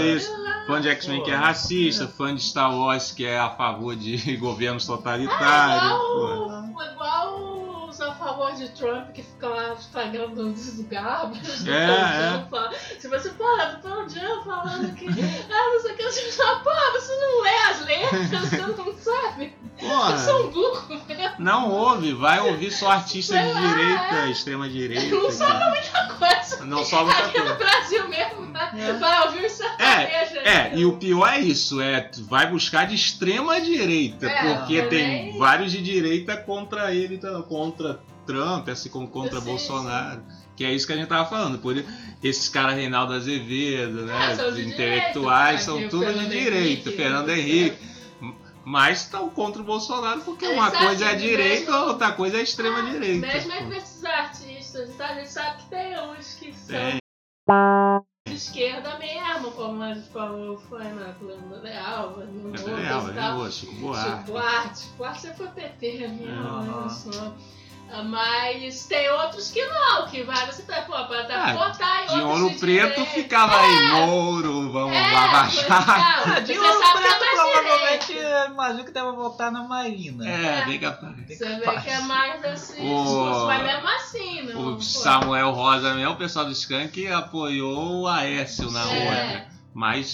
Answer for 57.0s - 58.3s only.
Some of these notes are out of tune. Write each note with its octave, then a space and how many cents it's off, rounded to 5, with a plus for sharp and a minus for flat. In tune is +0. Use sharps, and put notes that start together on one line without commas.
G3 +25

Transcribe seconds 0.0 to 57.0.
isso. Fã de X-Men que é racista, fã de Star Wars que é a favor de governos totalitários. pô. Igual, igual a favor de Trump que ficam lá pagando os gabos. É, é. Se você fala do Pearl Jam falando que. Ah, não sei o que, você fala, pô, você não lê as letras, você não sabe. Porra. Você é um burro mesmo. Não ouve, vai ouvir só artista de direita, é. extrema direita. Não sobra muita coisa. Não sobra muita Aqui no coisa. Brasil mesmo, né? vai ouvir os sertanejos. É, e o pior é isso, é vai buscar de extrema direita, É, porque tem também. vários de direita contra ele, contra Trump, assim como contra Bolsonaro. Que é isso que a gente tava falando. Por esses caras Reinaldo Azevedo, né? Ah, são intelectuais direita, são tudo de Henrique. Fernando Henrique. Mas estão contra o Bolsonaro porque Eles uma coisa é direita, mesmo- outra coisa é a extrema direita. Mesmo entre esses artistas, tá? a gente sabe que tem uns que são Tem.